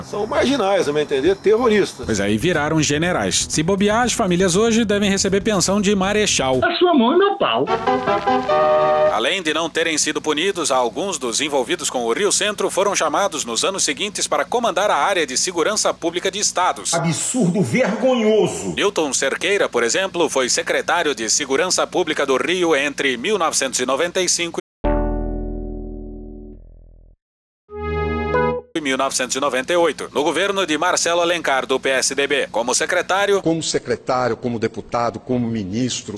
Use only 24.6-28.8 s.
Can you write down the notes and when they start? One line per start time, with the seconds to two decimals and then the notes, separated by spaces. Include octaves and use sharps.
24.84 E1 A3 D4 F#4
27.71 D#2 G#4
28.34 B4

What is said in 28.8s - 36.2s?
e 1998, no governo de Marcelo Alencar, do PSDB. Como secretário, Como secretário, como deputado, como ministro.